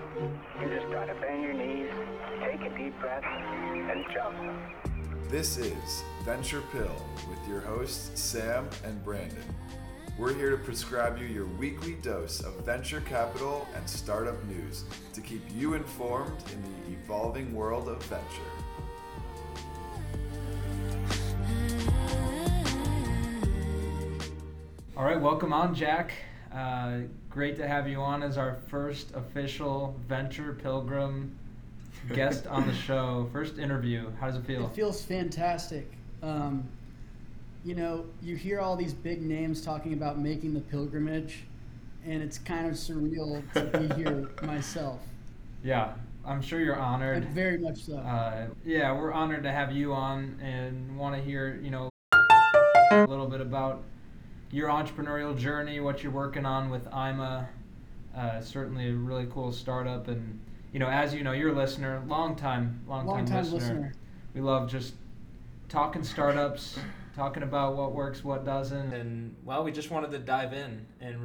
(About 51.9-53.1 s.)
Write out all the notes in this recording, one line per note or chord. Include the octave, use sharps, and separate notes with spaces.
F6
A5
D5
F5
G#3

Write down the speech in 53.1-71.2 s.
little bit about your entrepreneurial journey, what you're working on with Imma. Uh, certainly a really cool startup and you know, as you know, you're a listener, long time, long, long time, time listener. listener. We love just talking startups, talking about what works, what doesn't, and well, we just wanted to dive in and